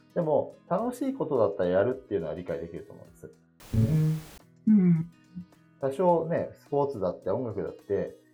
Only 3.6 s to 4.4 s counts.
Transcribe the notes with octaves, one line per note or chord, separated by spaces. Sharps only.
A2
C#3
D#3